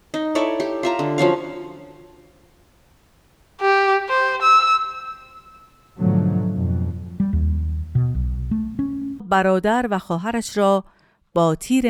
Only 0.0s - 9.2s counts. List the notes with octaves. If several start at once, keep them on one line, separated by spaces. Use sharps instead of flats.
D#4
E4 A4 C#5 D5
G4
F4 E5 A#5
D3
F3 F#3 C#4 F5
G4
C5
E6
G#2 B2 D3 F3 F#3 A3
F2 B2
G3
D#2
B2
B1
A3
C#4